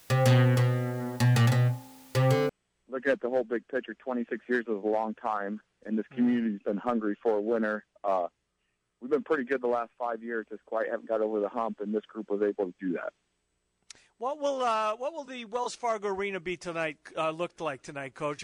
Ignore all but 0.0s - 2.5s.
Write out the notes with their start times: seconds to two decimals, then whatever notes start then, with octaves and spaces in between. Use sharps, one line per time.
0.10 C3
0.26 B2
0.57 B2
1.20 B2
1.36 A#2
1.47 C3
1.52 B2
2.15 C3
2.31 D3